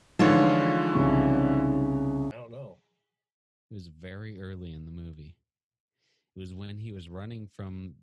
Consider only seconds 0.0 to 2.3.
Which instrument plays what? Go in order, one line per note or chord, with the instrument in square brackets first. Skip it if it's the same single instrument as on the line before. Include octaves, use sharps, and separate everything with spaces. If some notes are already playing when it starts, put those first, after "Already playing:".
[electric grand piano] D3 E3 F3 [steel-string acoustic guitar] G#3 F4 C#5 [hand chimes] D#4
[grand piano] C2 C#3 C#6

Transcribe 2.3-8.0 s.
I don't know. It was very early in the movie. It was when he was running from